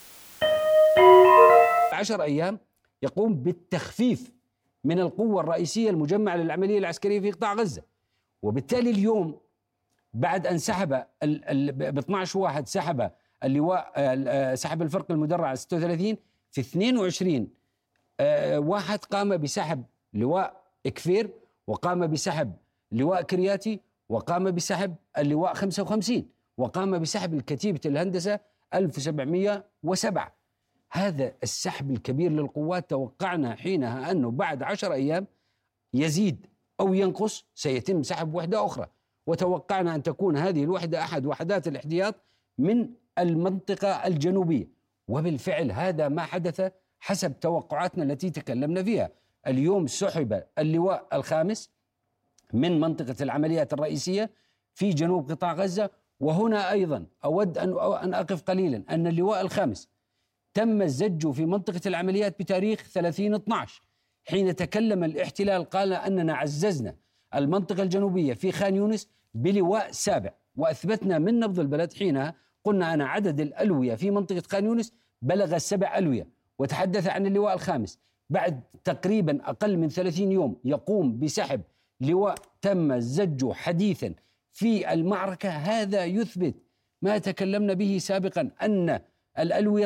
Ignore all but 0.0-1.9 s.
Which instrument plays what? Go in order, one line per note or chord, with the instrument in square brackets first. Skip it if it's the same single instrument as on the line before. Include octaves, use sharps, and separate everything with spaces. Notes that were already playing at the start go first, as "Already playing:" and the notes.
[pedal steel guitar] D#5
[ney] F#4 [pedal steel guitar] D#5 F5 B5
[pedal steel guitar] D#5 A5 C6
[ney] A#4
[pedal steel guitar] E5 E6 [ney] F5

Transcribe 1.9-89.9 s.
10 أيام يقوم بالتخفيف من القوة الرئيسية المجمعة للعملية العسكرية في قطاع غزة. وبالتالي اليوم بعد أن سحب ب 12 واحد سحب اللواء سحب الفرق المدرعة 36 في 22 آه، واحد قام بسحب لواء كفير وقام بسحب لواء كرياتي وقام بسحب اللواء 55 وقام بسحب الكتيبة الهندسة 1707 هذا السحب الكبير للقوات توقعنا حينها أنه بعد عشر أيام يزيد أو ينقص سيتم سحب وحدة أخرى. وتوقعنا أن تكون هذه الوحدة أحد وحدات الاحتياط من المنطقة الجنوبية. وبالفعل هذا ما حدث حسب توقعاتنا التي تكلمنا فيها. اليوم سحب اللواء الخامس من منطقة العمليات الرئيسية في جنوب قطاع غزة. وهنا أيضا أود أن أقف قليلا. أن اللواء الخامس تم الزج في منطقة العمليات بتاريخ 30 12 حين تكلم الاحتلال قال أننا عززنا المنطقة الجنوبية في خان يونس بلواء سابع. وأثبتنا من نبض البلد حينها قلنا أن عدد الألوية في منطقة خان يونس بلغ السبع ألوية. وتحدث عن اللواء الخامس. بعد تقريبا أقل من 30 يوم يقوم بسحب لواء تم زجه حديثا في المعركة. هذا يثبت ما تكلمنا به سابقا أن الألوية